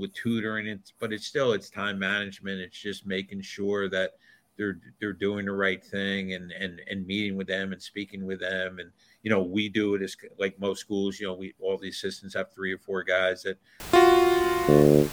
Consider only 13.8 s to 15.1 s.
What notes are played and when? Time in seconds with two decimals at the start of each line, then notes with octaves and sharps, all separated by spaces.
13.93 F4 F#4
14.68 D2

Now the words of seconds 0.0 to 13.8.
with tutoring, but it's still it's time management. It's just making sure that they're they're doing the right thing and and and meeting with them and speaking with them. And you know we do it as like most schools you know we all the assistants have three or four guys that